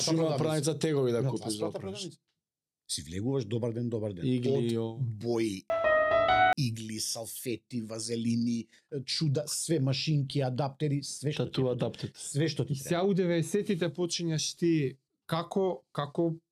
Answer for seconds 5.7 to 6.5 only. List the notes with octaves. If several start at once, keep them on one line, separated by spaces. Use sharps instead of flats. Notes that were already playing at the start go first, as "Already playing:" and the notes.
Already playing: E5
D#5
E5
F#5